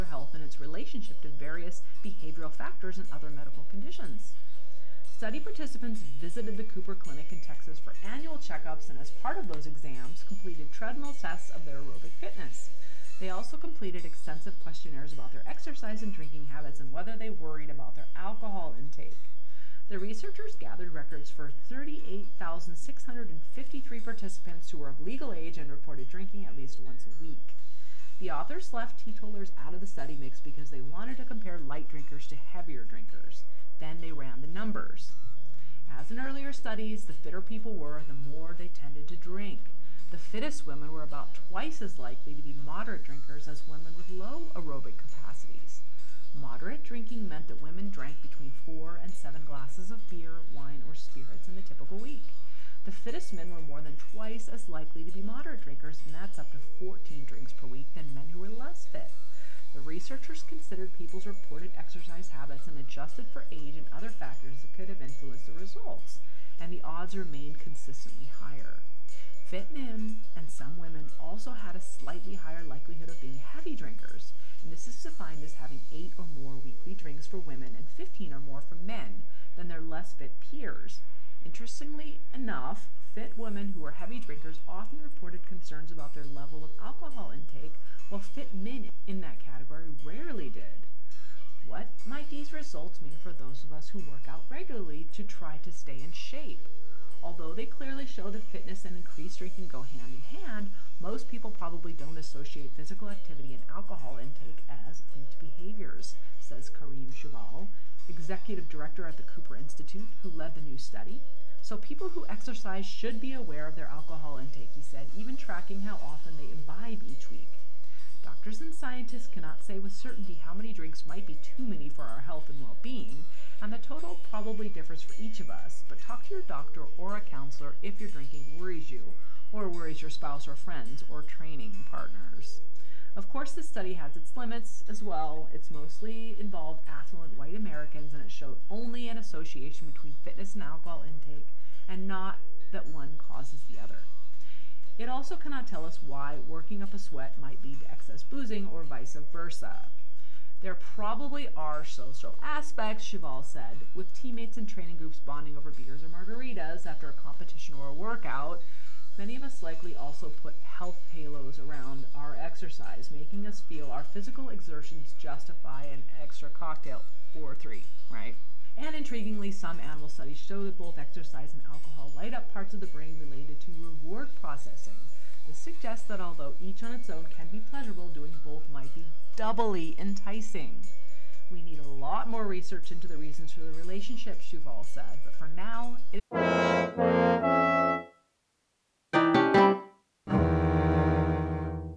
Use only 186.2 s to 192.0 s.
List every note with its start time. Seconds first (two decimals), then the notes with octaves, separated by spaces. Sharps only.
186.33 F2 A2 E3 G#3 A#3 E4
186.97 F2 A#3
187.41 F2 C#4 E5
189.13 E3 D#4 D5 G5
189.34 C#4 D4 G4
189.54 G3 C4 E4
190.28 E2 D#3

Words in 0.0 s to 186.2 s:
health and its relationship to various behavioral factors and other medical conditions. Study participants visited the Cooper Clinic in Texas for annual checkups and, as part of those exams, completed treadmill tests of their aerobic fitness. They also completed extensive questionnaires about their exercise and drinking habits and whether they worried about their alcohol intake. The researchers gathered records for 38,653 participants who were of legal age and reported drinking at least once a week. The authors left teetotalers out of the study mix because they wanted to compare light drinkers to heavier drinkers. Then they ran the numbers. As in earlier studies, the fitter people were, the more they tended to drink. The fittest women were about twice as likely to be moderate drinkers as women with low aerobic capacities. Moderate drinking meant that women drank between four and seven glasses of beer, wine, or spirits in a typical week. The fittest men were more than twice as likely to be moderate drinkers, and that's up to 14 drinks per week, than men who were less fit. The researchers considered people's reported exercise habits and adjusted for age and other factors that could have influenced the results, and the odds remained consistently higher. Fit men and some women also had a slightly higher likelihood of being heavy drinkers, and this is defined as having 8 or more weekly drinks for women and 15 or more for men than their less fit peers. Interestingly enough, fit women who are heavy drinkers often reported concerns about their level of alcohol intake, while fit men in that category rarely did. What might these results mean for those of us who work out regularly to try to stay in shape? Although they clearly show that fitness and increased drinking go hand in hand, most people probably don't associate physical activity and alcohol intake as linked behaviors, says Karim Shuval, executive director at the Cooper Institute, who led the new study. So people who exercise should be aware of their alcohol intake, he said, even tracking how often they imbibe each week. Doctors and scientists cannot say with certainty how many drinks might be too many for our health and well being, and the total probably differs for each of us, but talk to your doctor or a counselor if your drinking worries you, or worries your spouse or friends or training partners. Of course, this study has its limits as well. It's mostly involved affluent white Americans, and it showed only an association between fitness and alcohol intake, and not that one causes the other. It also cannot tell us why working up a sweat might lead to excess boozing or vice versa. There probably are social aspects, Shuval said, with teammates and training groups bonding over beers or margaritas after a competition or a workout. Many of us likely also put health halos around our exercise, making us feel our physical exertions justify an extra cocktail or three, right? And intriguingly, some animal studies show that both exercise and alcohol light up parts of the brain related to reward processing. This suggests that although each on its own can be pleasurable, doing both might be doubly enticing. We need a lot more research into the reasons for the relationship, Shuval said, but for now, it